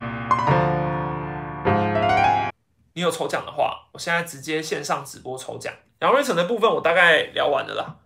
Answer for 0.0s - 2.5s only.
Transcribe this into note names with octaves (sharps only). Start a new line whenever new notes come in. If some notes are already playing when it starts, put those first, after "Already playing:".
Already playing: C2 A#2
C6
B5
D2 D3 F3 A#5
G#2 F3
E5
F5
F#5
G5
G#5